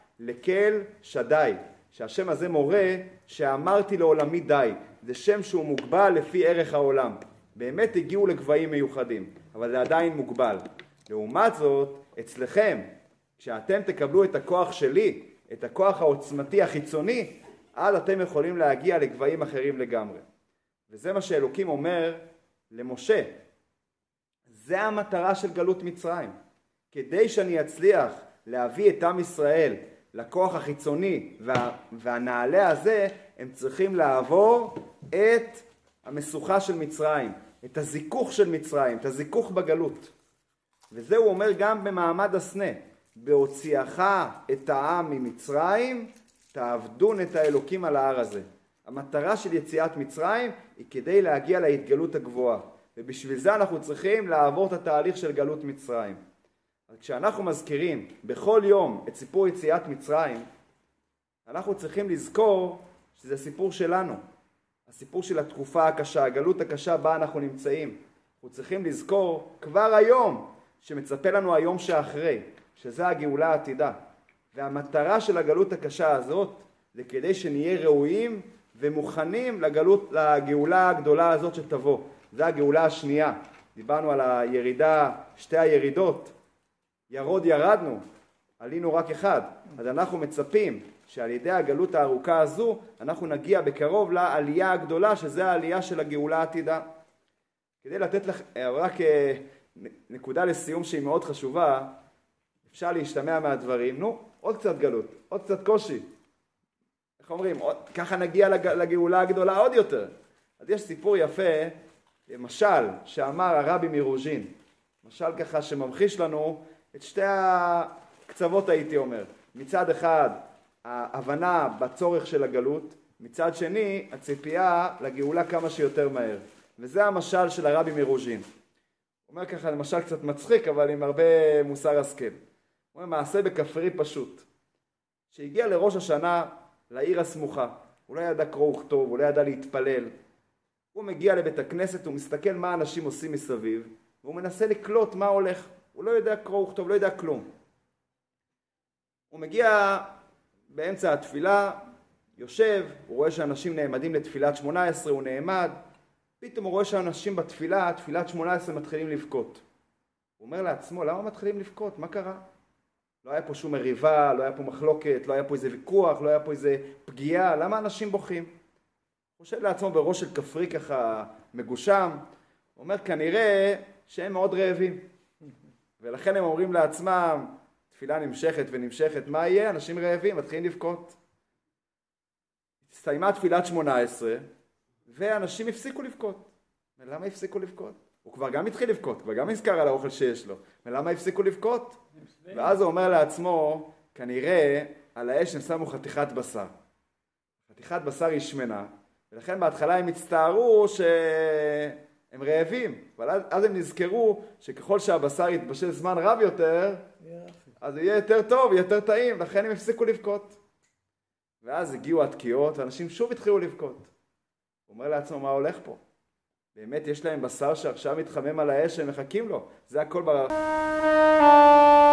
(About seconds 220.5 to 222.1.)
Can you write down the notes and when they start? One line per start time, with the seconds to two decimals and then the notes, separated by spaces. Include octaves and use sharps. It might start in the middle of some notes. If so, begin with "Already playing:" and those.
Already playing: D#4
221.01 D#4
221.40 D4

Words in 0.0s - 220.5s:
לקל שדי, שהשם הזה מורה שאמרתי לעולמי די. זה שם שהוא מוגבל לפי ערך העולם. באמת הגיעו לגבהים מיוחדים. אבל זה עדיין מוגבל. לעומת זאת, אצלכם, כשאתם תקבלו את הכוח שלי, את הכוח העוצמתי החיצוני, אז אתם יכולים להגיע לגבהים אחרים לגמרי. וזה מה שאלוקים אומר למשה. זה המטרה של גלות מצרים. כדי שאני אצליח להביא את עם ישראל לכוח החיצוני וה, והנעלה הזה, הם צריכים לעבור את המשוכה של מצרים, את הזיכוך של מצרים, את הזיכוך בגלות. וזה הוא אומר גם במעמד הסנה, בהוציאך את העם ממצרים, תעבדון את האלוקים על ההר הזה. המטרה של יציאת מצרים היא כדי להגיע להתגלות הגבוהה, ובשביל זה אנחנו צריכים לעבור את התהליך של גלות מצרים. אז כשאנחנו מזכירים בכל יום את סיפור יציאת מצרים, אנחנו צריכים לזכור שזה סיפור שלנו. הסיפור של התקופה הקשה, הגלות הקשה בה אנחנו נמצאים. אנחנו צריכים לזכור כבר היום שמצפה לנו היום שאחרי, שזה הגאולה העתידה. והמטרה של הגלות הקשה הזאת זה כדי שנהיה ראויים ומוכנים לגלות, לגאולה הגדולה הזאת שתבוא. זה הגאולה השנייה. דיברנו על הירידה, שתי הירידות. ירוד ירדנו, עלינו רק אחד. אז אנחנו מצפים שעל ידי הגלות הארוכה הזו אנחנו נגיע בקרוב לעלייה הגדולה שזה העלייה של הגאולה העתידה. כדי לתת לך רק אה, נקודה לסיום שהיא מאוד חשובה, אפשר להשתמע מהדברים, נו עוד קצת גלות, עוד קצת קושי. איך אומרים, עוד, ככה נגיע לג, לגאולה הגדולה עוד יותר. אז יש סיפור יפה, משל שאמר הרבי מרוז'ין, משל ככה שממחיש לנו את שתי הקצוות הייתי אומר. מצד אחד ההבנה בצורך של הגלות, מצד שני הציפייה לגאולה כמה שיותר מהר. וזה המשל של הרבי מרוז'ין. אומר ככה, למשל קצת מצחיק, אבל עם הרבה מוסר השכל. הוא אומר, מעשה בכפרי פשוט. שהגיע לראש השנה לעיר הסמוכה, הוא לא ידע קרוא וכתוב, הוא לא ידע להתפלל. הוא מגיע לבית הכנסת, הוא מסתכל מה אנשים עושים מסביב, והוא מנסה לקלוט מה הולך. הוא לא יודע קרוא וכתוב, לא יודע כלום. הוא מגיע באמצע התפילה, יושב, הוא רואה שאנשים נעמדים לתפילת שמונה עשרה, הוא נעמד, פתאום הוא רואה שאנשים בתפילה, תפילת שמונה עשרה מתחילים לבכות. הוא אומר לעצמו, למה מתחילים לבכות? מה קרה? לא היה פה שום מריבה, לא היה פה מחלוקת, לא היה פה איזה ויכוח, לא היה פה איזה פגיעה, למה אנשים בוכים? חושב לעצמו בראש של כפרי ככה מגושם, אומר כנראה שהם מאוד רעבים ולכן הם אומרים לעצמם תפילה נמשכת ונמשכת, מה יהיה? אנשים רעבים, מתחילים לבכות. הסתיימה תפילת שמונה עשרה ואנשים הפסיקו לבכות. ולמה הפסיקו לבכות? הוא כבר גם התחיל לבכות, כבר גם נזכר על האוכל שיש לו. ולמה הפסיקו לבכות? ואז הוא אומר לעצמו, כנראה על האש הם שמו חתיכת בשר. חתיכת בשר היא שמנה, ולכן בהתחלה הם הצטערו שהם רעבים, אבל אז, אז הם נזכרו שככל שהבשר יתבשל זמן רב יותר, אז יהיה יותר טוב, יהיה יותר טעים, לכן הם הפסיקו לבכות. ואז הגיעו התקיעות, ואנשים שוב התחילו לבכות. הוא אומר לעצמו, מה הולך פה? באמת יש להם בשר שעכשיו מתחמם על האש שהם מחכים לו, זה הכל